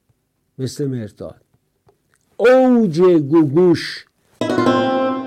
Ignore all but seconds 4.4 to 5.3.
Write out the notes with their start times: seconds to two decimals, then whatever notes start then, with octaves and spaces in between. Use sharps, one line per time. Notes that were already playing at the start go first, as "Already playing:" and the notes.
4.41 E4
4.50 F#4
4.58 F4
4.66 C4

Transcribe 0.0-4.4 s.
مثل مرداد. اوج گوگوش